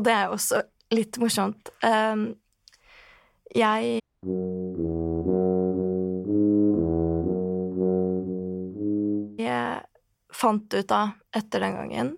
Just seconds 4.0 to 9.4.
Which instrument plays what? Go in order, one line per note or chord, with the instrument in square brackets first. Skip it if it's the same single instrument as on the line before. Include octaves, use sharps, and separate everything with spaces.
[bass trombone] F#2
E2
F#2
F#2
G#2
E2
F#2
F#2
F#2
G#2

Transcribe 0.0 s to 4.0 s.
det er også litt morsomt. Ehm, jeg